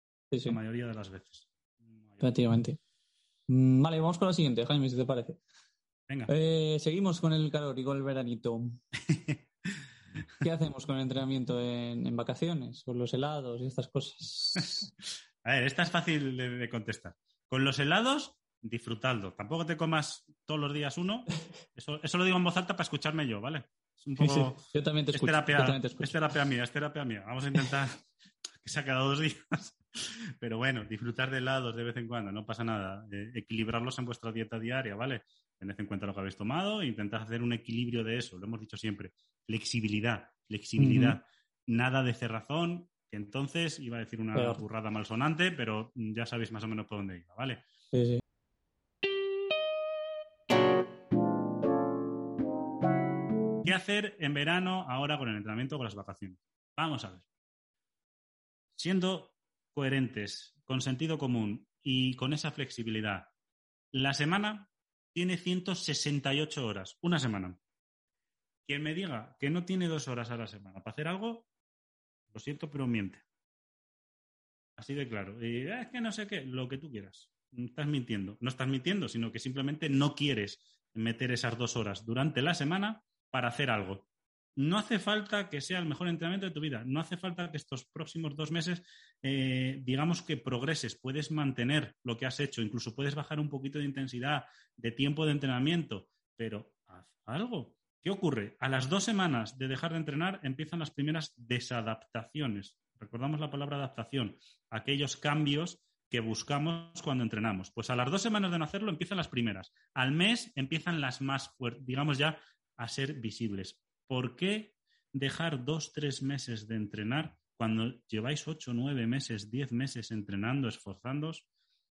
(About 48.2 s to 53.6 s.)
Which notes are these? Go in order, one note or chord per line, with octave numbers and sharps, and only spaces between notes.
G4
D#5
A#2 C#3 F#3 D4
A#2 E3 G#3 C4 D4 F4
C#4 F4 A4 C#5 D5
C4 D#4
C#3 F#3 E4 C#5 E5 F#5
A3